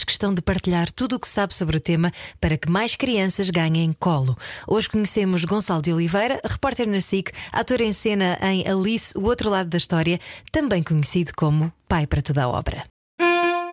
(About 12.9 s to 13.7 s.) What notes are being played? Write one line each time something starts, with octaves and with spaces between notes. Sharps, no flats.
F4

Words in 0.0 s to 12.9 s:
questão de partilhar tudo o que sabe sobre o tema para que mais crianças ganhem colo. Hoje conhecemos Gonçalo de Oliveira, repórter na SIC, ator em cena em Alice, o outro lado da história, também conhecido como pai para toda a obra.